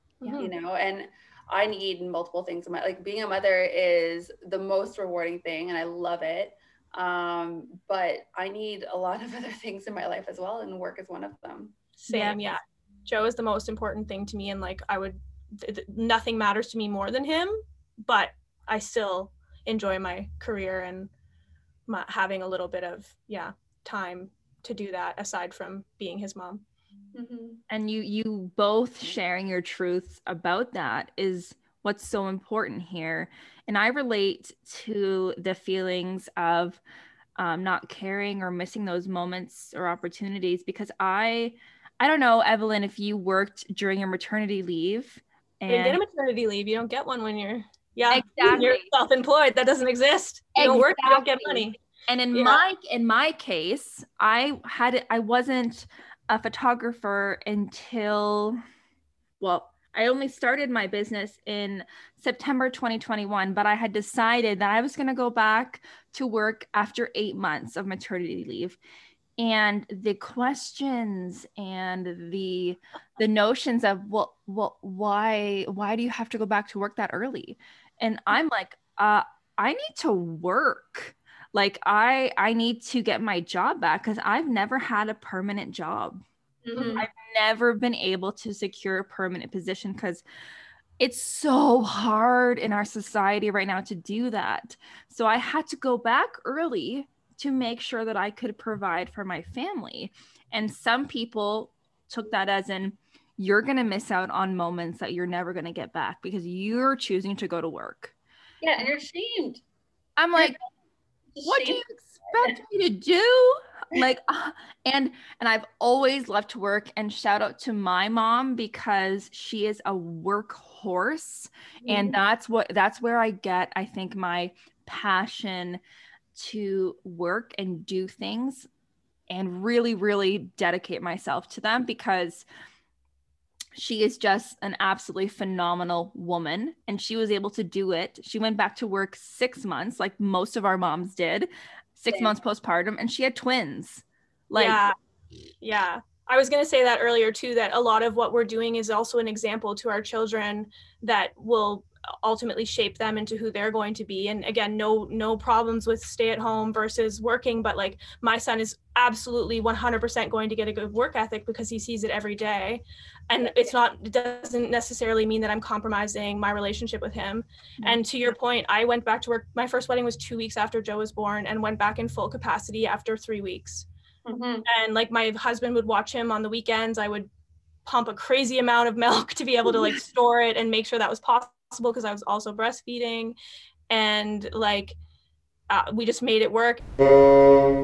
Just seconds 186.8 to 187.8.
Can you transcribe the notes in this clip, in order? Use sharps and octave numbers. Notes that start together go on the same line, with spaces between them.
C#3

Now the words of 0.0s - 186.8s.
Mm-hmm. You know, and I need multiple things in my like being a mother is the most rewarding thing and I love it. Um, but I need a lot of other things in my life as well, and work is one of them. Sam, yeah. yeah. Joe is the most important thing to me, and like I would, th- th- nothing matters to me more than him. But I still enjoy my career and my, having a little bit of yeah time to do that aside from being his mom. Mm-hmm. And you you both sharing your truths about that is what's so important here. And I relate to the feelings of um, not caring or missing those moments or opportunities because I, I don't know, Evelyn, if you worked during your maternity leave. And you get a maternity leave. You don't get one when you're yeah exactly. you're self-employed. That doesn't exist. You exactly. don't work, you don't get money. And in yeah. my in my case, I had I wasn't a photographer until well I only started my business in September 2021, but I had decided that I was going to go back to work after eight months of maternity leave. And the questions and the the notions of well, well, why why do you have to go back to work that early? And I'm like, uh, I need to work. like i i need to get my job back because i've never had a permanent job mm-hmm. i've never been able to secure a permanent position because it's so hard in our society right now to do that so i had to go back early to make sure that i could provide for my family and some people took that as in you're going to miss out on moments that you're never going to get back because you're choosing to go to work. Yeah, and you're shamed. I'm like, what do you expect me to do? Like, and and I've always loved to work. And shout out to my mom because she is a workhorse, mm-hmm. and that's what that's where I get. I think my passion to work and do things and really, really dedicate myself to them because she is just an absolutely phenomenal woman and she was able to do it. She went back to work six months, like most of our moms did, six months postpartum, and she had twins. Like, yeah. Yeah. I was going to say that earlier too, that a lot of what we're doing is also an example to our children that will ultimately shape them into who they're going to be. And again no no problems with stay at home versus working but like my son is absolutely 100% going to get a good work ethic because he sees it every day. And it's not it doesn't necessarily mean that i'm compromising my relationship with him. Mm-hmm. and to your point i went back to work. My first wedding was two weeks after joe was born and went back in full capacity after three weeks. Mm-hmm. and like my husband would watch him on the weekends. I would pump a crazy amount of milk to be able to like store it and make sure that was possible because I was also breastfeeding. And like uh, we just made it work.